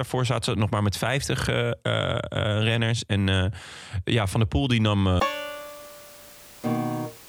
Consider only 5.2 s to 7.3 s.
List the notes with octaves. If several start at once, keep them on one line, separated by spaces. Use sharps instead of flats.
D4 C#5
B2 D#3 A#3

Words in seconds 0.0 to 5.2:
Daarvoor zaten ze nog maar met 50 eh, eh, eh, renners. En ja, Van der Poel die nam,